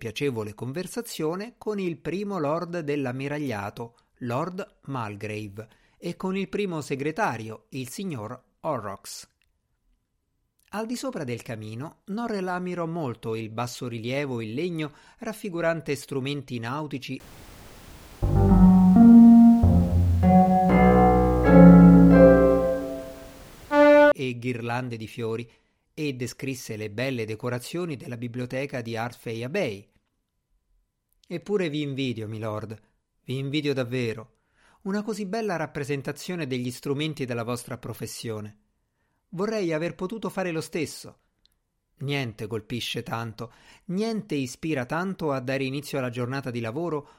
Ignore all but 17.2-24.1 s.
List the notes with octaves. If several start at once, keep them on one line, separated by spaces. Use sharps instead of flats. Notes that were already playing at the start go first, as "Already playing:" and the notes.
G1
G2
F#3
A#3
F2
F#3
B1 C7
F3 C#4 A4 C#5 B6
G4 C5 E5
D4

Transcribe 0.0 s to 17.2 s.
piacevole conversazione con il primo lord dell'ammiragliato, Lord Malgrave, e con il primo segretario, il signor Horrocks. Al di sopra del camino, Norrell ammirò molto il bassorilievo in legno raffigurante strumenti nautici